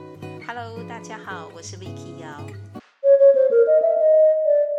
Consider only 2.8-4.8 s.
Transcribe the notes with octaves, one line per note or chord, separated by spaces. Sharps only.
C#5
C#5
C5
A#4
D#5
E5
D#5
D5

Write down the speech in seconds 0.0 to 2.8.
Hello，大家好，我是 Vicky 瑶。